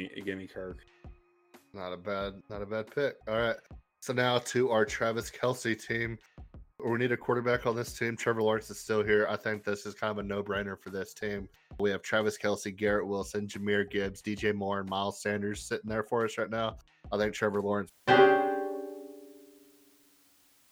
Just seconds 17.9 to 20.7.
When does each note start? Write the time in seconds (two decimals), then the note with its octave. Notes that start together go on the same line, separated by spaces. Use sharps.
18.08 C#4 D4 G4 G#4 C5 D5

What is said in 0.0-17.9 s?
me give me Kirk. Not a bad, not a bad pick. All right. So now to our Travis Kelce team. We need a quarterback on this team. Trevor Lawrence is still here. I think this is kind of a no-brainer for this team. We have Travis Kelce, Garrett Wilson, Jahmyr Gibbs, DJ Moore, and Miles Sanders sitting there for us right now. I think Trevor Lawrence